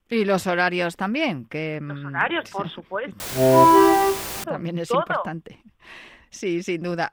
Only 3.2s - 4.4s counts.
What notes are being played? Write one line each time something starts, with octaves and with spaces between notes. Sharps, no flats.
C3
E4
G4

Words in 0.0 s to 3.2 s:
Y los horarios también, que los horarios, por supuesto.